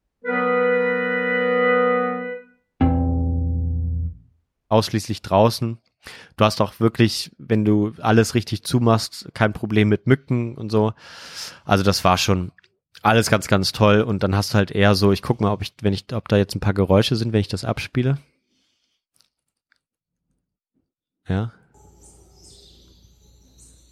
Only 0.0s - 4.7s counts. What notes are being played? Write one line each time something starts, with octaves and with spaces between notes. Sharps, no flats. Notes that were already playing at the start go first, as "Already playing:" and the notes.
F#3 B3 A#4 B4
A#1 E2 C4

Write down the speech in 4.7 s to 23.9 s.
ausschließlich draußen. Du hast auch wirklich, wenn du alles richtig zumachst, kein Problem mit Mücken und so. Also das war schon alles ganz, ganz toll. Und dann hast du halt eher so, ich guck mal, ob ich, wenn ich, ob da jetzt ein paar Geräusche sind, wenn ich das abspiele. Ja.